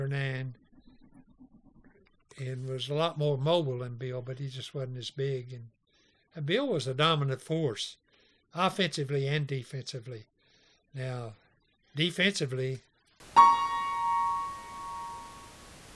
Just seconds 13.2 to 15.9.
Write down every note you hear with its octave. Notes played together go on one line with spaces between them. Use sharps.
A#5 C#6